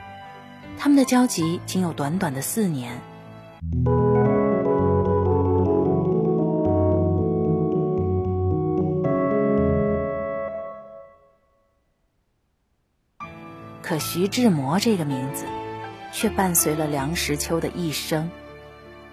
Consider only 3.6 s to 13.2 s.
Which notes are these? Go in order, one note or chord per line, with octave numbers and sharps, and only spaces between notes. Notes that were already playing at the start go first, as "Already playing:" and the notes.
Already playing: E2
B2
G#4 B4
G#3
F#5
C#3 C#5 E5
F#3
G#4 B4
F#2
F#2 G#4 B4
F#4 A4
C#3
F#4 A4
F#3
E4 G#4
E3 F#4
F#4
A3
F#4
D#4
F#2 F#4
E3
A3
D#3
F#3
F#2
F#2
D#3
F#3
C#3 C#5 E5
G#3
E2